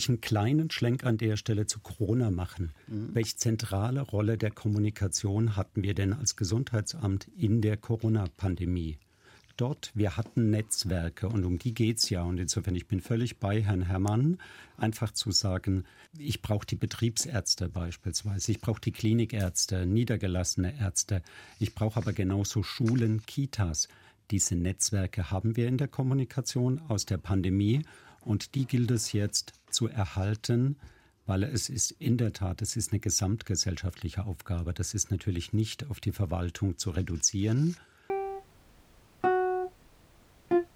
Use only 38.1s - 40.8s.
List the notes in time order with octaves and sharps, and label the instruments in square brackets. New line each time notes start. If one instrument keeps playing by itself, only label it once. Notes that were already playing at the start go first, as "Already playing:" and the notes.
Already playing: [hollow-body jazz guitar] G4
F#4
F4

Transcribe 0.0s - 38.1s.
ich einen kleinen Schlenk an der Stelle zu Corona machen. Mhm. Welche zentrale Rolle der Kommunikation hatten wir denn als Gesundheitsamt in der Corona-Pandemie? Dort, wir hatten Netzwerke und um die geht's ja. Und insofern, ich bin völlig bei Herrn Herrmann, einfach zu sagen, ich brauche die Betriebsärzte beispielsweise, ich brauche die Klinikärzte, niedergelassene Ärzte, ich brauche aber genauso Schulen, Kitas. Diese Netzwerke haben wir in der Kommunikation aus der Pandemie und die gilt es jetzt zu erhalten, weil es ist in der Tat, es ist eine gesamtgesellschaftliche Aufgabe. Das ist natürlich nicht auf die Verwaltung zu reduzieren.